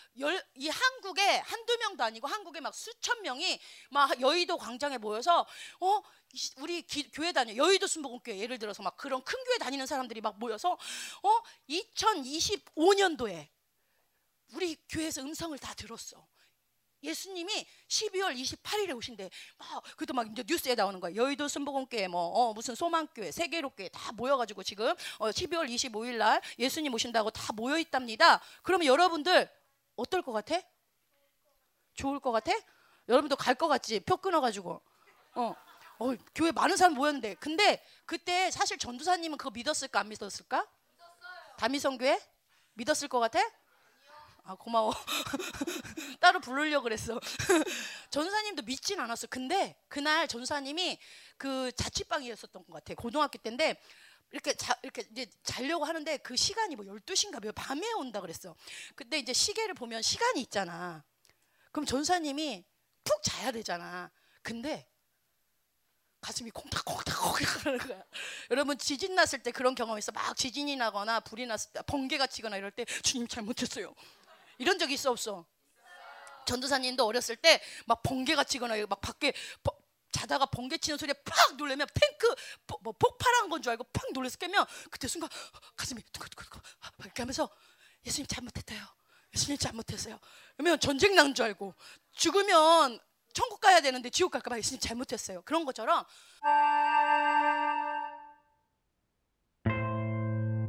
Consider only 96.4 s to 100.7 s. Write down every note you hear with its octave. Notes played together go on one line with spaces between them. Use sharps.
D4 A5 A#5 G6
A2 C5